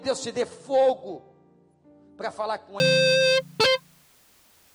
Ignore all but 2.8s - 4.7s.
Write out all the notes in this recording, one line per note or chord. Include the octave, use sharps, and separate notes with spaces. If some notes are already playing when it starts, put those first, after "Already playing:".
Already playing: D3 F3 C4 C5
A4
C5